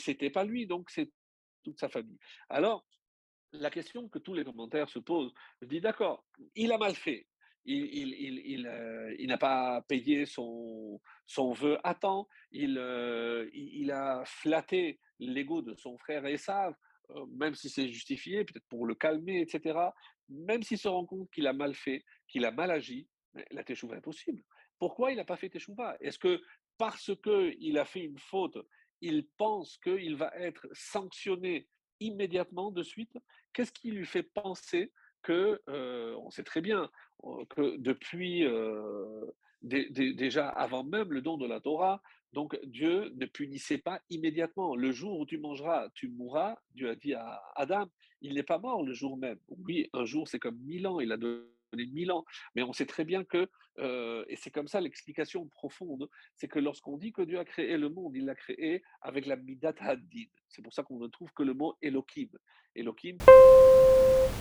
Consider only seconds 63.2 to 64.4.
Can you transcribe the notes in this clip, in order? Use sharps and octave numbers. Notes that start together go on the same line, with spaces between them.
C5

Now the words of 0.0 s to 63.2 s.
c'était pas lui, donc c'est toute sa famille. Alors, la question que tous les commentaires se posent, je dis d'accord, il a mal fait, il, euh, il, n'a pas payé son, son vœu à temps, il, euh, il a flatté l'ego de son frère Esav, euh, même si c'est justifié, peut-être pour le calmer, etc. Même s'il se rend compte qu'il a mal fait, qu'il a mal agi, la teshuva est possible. Pourquoi il n'a pas fait teshuva? Est-ce que parce qu'il a fait une faute, il pense qu'il va être sanctionné immédiatement de suite Qu'est-ce qui lui fait penser que, euh, on sait très bien euh, que depuis, euh, déjà avant même le don de la Torah, donc Dieu ne punissait pas immédiatement. Le jour où tu mangeras, tu mourras. Dieu a dit à Adam, il n'est pas mort le jour même. Oui, un jour c'est comme mille ans. Il a donné mille ans, mais on sait très bien que, euh, et c'est comme ça l'explication profonde, c'est que lorsqu'on dit que Dieu a créé le monde, il l'a créé avec la midat haddin. C'est pour ça qu'on ne trouve que le mot Elohim. Elohim